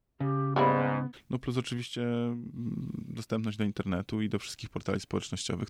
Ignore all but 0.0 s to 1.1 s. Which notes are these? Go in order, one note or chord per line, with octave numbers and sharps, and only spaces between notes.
C#3 G4
G#2 G3 A#3 B3 E4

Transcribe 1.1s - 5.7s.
No plus oczywiście mm, dostępność do internetu i do wszystkich portali społecznościowych.